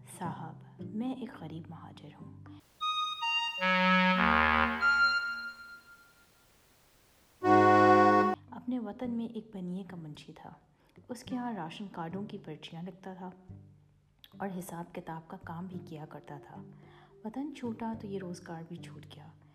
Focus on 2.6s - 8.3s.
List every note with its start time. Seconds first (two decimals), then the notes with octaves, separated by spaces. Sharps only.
2.81 D#6
3.21 A#5
3.60 F#3
4.16 D#2
4.81 F6
7.43 G#2 F#4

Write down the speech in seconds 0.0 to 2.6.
صاحب، میں ایک غریب مہاجر ہوں۔